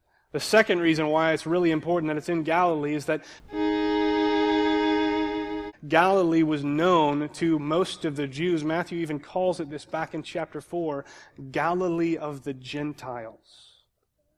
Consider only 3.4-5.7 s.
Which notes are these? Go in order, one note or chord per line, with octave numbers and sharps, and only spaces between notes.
D#4 G#4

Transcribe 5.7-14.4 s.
Galilee was known to most of the Jews. Matthew even calls it this back in chapter 4, Galilee of the Gentiles.